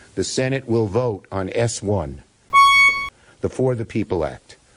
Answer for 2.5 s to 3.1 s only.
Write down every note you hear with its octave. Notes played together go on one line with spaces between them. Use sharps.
C#6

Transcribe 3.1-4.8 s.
the For the People Act.